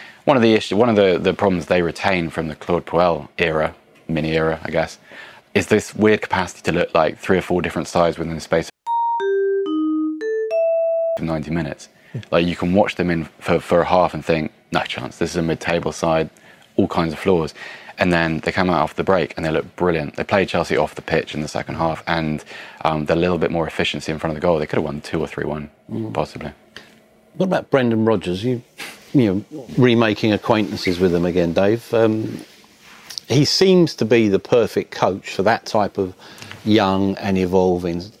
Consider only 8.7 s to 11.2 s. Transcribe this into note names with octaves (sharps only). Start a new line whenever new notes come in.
A#5
G4
D#4
A4
E5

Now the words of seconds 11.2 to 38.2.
of 90 minutes. Like you can watch them in for, for a half and think, no chance, this is a mid-table side, all kinds of flaws. And then they come out off the break and they look brilliant. They played Chelsea off the pitch in the second half and um, they're a little bit more efficiency in front of the goal. They could have won 2 or 3-1, possibly. What about Brendan Rodgers? You, you know, remaking acquaintances with him again, Dave. Um, he seems to be the perfect coach for that type of young and evolving